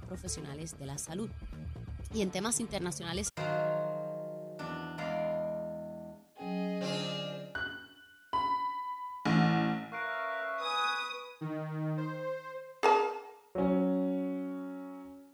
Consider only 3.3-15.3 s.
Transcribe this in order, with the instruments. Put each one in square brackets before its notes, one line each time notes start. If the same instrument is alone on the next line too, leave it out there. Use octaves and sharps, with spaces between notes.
[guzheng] D#3 F3 F#3 F#4 G#4 C5
E2 D4
E2 G#3 G#4 D5 F5 B5
[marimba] F#3 C#4 G5 [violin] G#4 D#5
[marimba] D3 [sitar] C4 D4 F4
[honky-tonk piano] F#6
B5
A1
[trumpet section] C#4 B4 E5 [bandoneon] A#4 F5 [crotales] C#6 F#6 D7
[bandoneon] B4 [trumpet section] G#5 [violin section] D#6
[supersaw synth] D#3
C5
[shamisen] G#4 A#4 A5
[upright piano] F#3 C#4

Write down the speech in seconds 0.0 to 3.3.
profesionales de la salud. Y en temas internacionales,